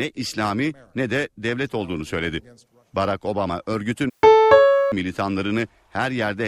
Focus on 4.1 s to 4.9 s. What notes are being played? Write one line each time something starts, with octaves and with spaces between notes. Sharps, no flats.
A4
C#5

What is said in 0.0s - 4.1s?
ne İslami ne de devlet olduğunu söyledi. Barack Obama örgütün